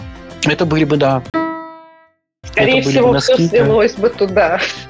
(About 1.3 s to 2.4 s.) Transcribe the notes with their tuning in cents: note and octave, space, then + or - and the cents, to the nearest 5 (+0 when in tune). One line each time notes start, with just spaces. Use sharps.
E4 -30